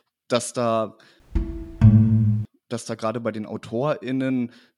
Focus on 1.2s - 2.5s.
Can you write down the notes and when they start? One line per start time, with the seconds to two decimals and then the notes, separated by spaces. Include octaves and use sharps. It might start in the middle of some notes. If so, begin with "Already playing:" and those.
1.35 E4
1.81 A2 G#3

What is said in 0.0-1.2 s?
dass da,